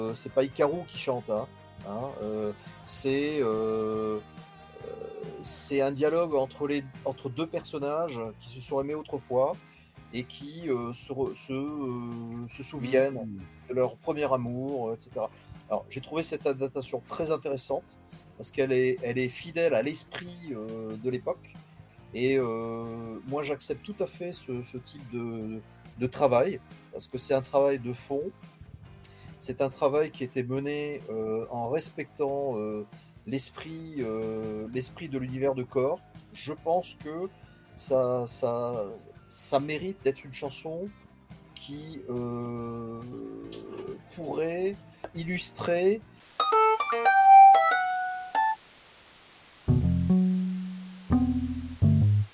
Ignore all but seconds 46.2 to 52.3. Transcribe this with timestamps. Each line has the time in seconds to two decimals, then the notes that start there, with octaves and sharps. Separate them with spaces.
46.40 D#6
46.52 A4
46.80 D6
46.92 A#3
47.05 G5
47.54 E5
47.71 F#5
48.35 A5
49.68 F#1 D#2 B2
49.81 F1 F2
50.10 F#3
51.10 E1 G2 B3 C4
51.82 G2 D3 A3
52.01 G#2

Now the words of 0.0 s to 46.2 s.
c'est pas Ikaru qui chante. Hein, hein c'est c'est un dialogue entre, les, entre deux personnages qui se sont aimés autrefois et qui euh, se, euh, se, souviennent mmh. de leur premier amour, etc. Alors j'ai trouvé cette adaptation très intéressante parce qu'elle est, elle est fidèle à l'esprit euh, de l'époque et moi j'accepte tout à fait ce, ce type de, de, travail parce que c'est un travail de fond, c'est un travail qui était mené en respectant l'esprit l'esprit de l'univers de corps. Je pense que ça, ça, ça mérite d'être une chanson qui euh, pourrait illustrer